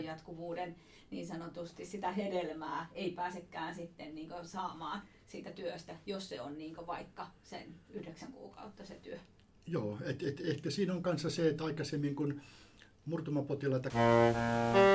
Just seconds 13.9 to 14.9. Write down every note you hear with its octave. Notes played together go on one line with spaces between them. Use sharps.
A#2
A#2
G3